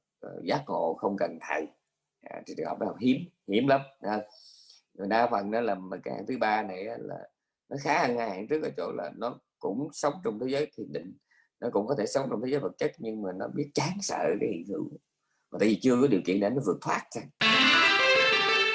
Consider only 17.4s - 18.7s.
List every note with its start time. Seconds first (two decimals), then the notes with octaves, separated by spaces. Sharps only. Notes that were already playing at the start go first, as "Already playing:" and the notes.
17.42 A3
17.53 C4
17.62 D4
17.73 E4
17.83 G4
18.00 C5
18.16 A4
18.33 G4
18.49 A4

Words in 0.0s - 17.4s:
ờ, giác ngộ không cần thầy. À, thì trường hợp đó hiếm hiếm lắm à, đa phần đó là cái hạng thứ ba này là nó khá hơn hai hạng trước ở chỗ là nó cũng sống trong thế giới thiền định. Nó cũng có thể sống trong thế giới vật chất nhưng mà nó biết chán sợ cái hiện hữu. Mà tại vì chưa có điều kiện để nó vượt thoát ra